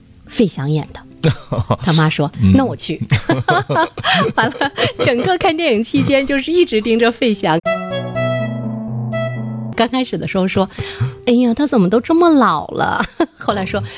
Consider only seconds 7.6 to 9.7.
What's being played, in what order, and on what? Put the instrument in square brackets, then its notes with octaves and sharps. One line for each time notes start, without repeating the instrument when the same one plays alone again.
[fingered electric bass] F#3 [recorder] E5
[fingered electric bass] B2 [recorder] C#5
[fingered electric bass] B2 [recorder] E5
[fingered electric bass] A3
A3
B2
[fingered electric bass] B2 [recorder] E5
[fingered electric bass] A3